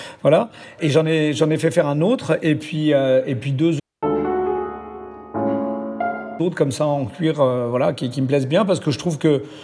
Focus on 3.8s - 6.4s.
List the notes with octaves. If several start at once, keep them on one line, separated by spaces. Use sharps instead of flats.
D2 D3 G#3 D4 F4 A4
F#4
G#4
A2 G#3 C#4 F4
F5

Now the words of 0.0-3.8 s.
voilà. Et j'en ai j'en ai fait faire un autre, et puis euh, et puis deux